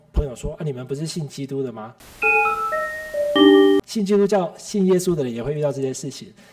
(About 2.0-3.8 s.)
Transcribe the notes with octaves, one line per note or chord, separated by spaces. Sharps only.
A4 G#5 F6 D#7 E7
E6
D#5 A#6
D5
D4 D#4 G4 D6 A#6 G7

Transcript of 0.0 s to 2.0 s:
朋友说：“啊，你们不是信基督的吗？